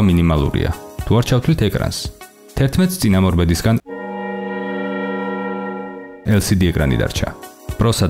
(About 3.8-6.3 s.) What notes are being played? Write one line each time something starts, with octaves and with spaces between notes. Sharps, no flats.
B2 G3 C#4 A#4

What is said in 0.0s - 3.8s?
მინიმალურია. თუ არ ჩავთვლით ეკრანს, 11-ს წინამორბედისგან